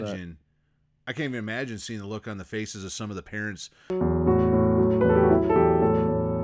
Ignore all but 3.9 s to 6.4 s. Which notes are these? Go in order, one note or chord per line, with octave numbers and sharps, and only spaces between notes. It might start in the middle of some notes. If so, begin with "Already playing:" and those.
Already playing: F#3
E2
A2 F#4
A2
F#3
B4
E2
A4
G4
F#4
F#3 E4
A4
E2 G4
A2 A4
A2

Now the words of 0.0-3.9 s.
imagine. I can't even imagine seeing the look on the faces of some of the parents